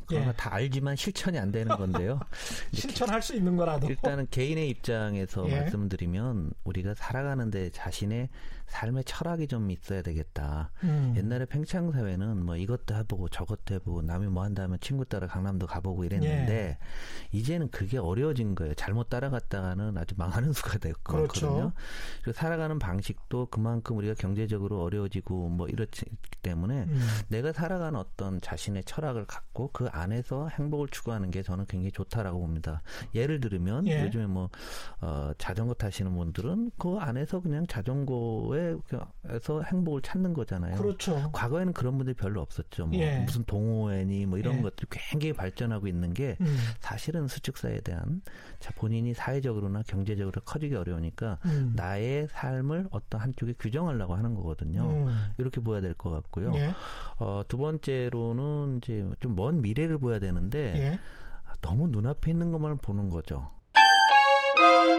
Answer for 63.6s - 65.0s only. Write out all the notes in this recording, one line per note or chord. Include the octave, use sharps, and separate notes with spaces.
G5 A5 G6 G#6
C#5 G#5
E4 C5 F5 D#6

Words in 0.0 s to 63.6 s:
그러나 예. 다 알지만 실천이 안 되는 건데요. 실천할 수 있는 거라도 일단은 개인의 입장에서 예. 말씀드리면 우리가 살아가는데 자신의 삶의 철학이 좀 있어야 되겠다. 음. 옛날에 팽창 사회는 뭐 이것도 해보고 저것도 해보고 남이 뭐 한다면 친구 따라 강남도 가보고 이랬는데 예. 이제는 그게 어려워진 거예요. 잘못 따라갔다가는 아주 망하는 수가 되고 그렇죠. 살아가는 방식도 그만큼 우리가 경제적으로 어려워지고 뭐 이렇기 때문에 음. 내가 살아가는 어떤 자신의 철학을 갖고 그 안에서 행복을 추구하는 게 저는 굉장히 좋다라고 봅니다. 예를 들면 예. 요즘에 뭐 어, 자전거 타시는 분들은 그 안에서 그냥 자전거 에서 행복을 찾는 거잖아요. 그렇죠. 과거에는 그런 분들이 별로 없었죠. 뭐 예. 무슨 동호회니 뭐 이런 예. 것들이 굉장히 발전하고 있는 게 음. 사실은 수축사에 대한 자 본인이 사회적으로나 경제적으로 커지기 어려우니까 음. 나의 삶을 어떤 한쪽에 규정하려고 하는 거거든요. 음. 이렇게 보아야 될 것 같고요. 예. 어, 두 번째로는 이제 좀 먼 미래를 보야 되는데 예. 너무 눈앞에 있는 것만 보는 거죠.